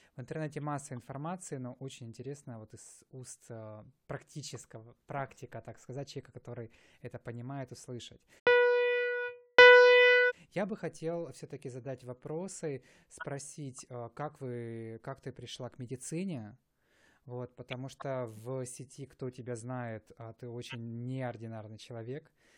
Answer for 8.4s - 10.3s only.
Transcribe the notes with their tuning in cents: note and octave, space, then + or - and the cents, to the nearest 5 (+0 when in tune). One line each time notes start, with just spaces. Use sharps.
B4 -25
B4 -5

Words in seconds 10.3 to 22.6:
Я бы хотел все-таки задать вопросы, спросить, э, как вы, как ты пришла к медицине, вот, потому что в сети, кто тебя знает, а, ты очень неординарный человек.